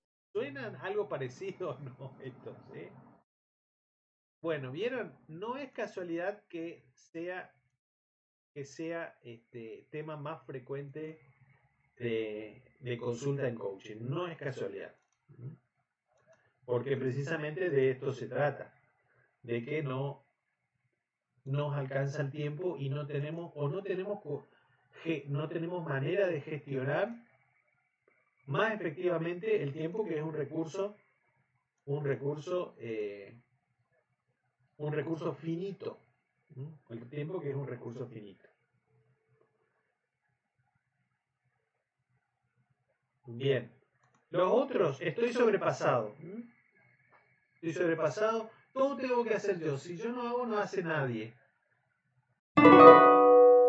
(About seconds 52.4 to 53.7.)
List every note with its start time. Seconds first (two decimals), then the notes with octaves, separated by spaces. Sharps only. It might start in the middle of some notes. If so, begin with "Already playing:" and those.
52.57 D4
52.65 B4
52.72 F#4
52.79 D#5
52.87 B4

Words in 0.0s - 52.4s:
¿Suenan algo parecido o no esto? ¿sí? Bueno, vieron, no es casualidad que sea que sea este tema más frecuente de, de consulta en coaching. No es casualidad. Porque precisamente de esto se trata. De que no nos alcanza el tiempo y no tenemos o no tenemos no tenemos manera de gestionar más efectivamente el tiempo que es un recurso un recurso eh, un recurso finito el tiempo que es un recurso finito. Bien. Los otros estoy sobrepasado estoy sobrepasado todo tengo que hacer yo. Si yo no hago no hace nadie.